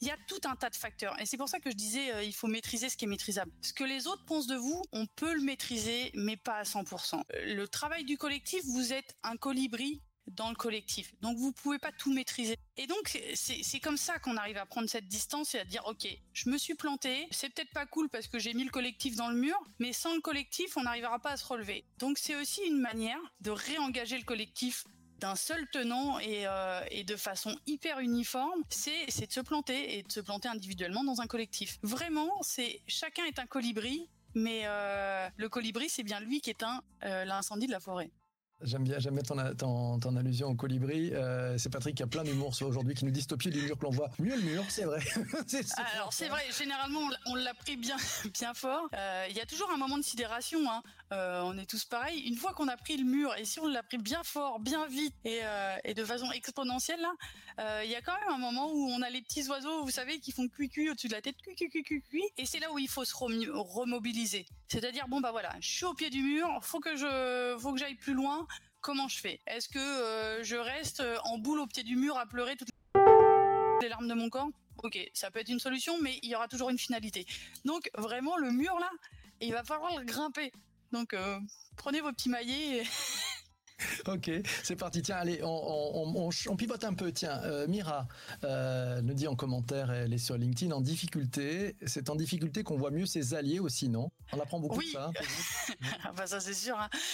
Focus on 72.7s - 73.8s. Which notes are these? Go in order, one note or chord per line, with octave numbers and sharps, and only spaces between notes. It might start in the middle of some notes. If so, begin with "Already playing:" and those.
G4
A4
G4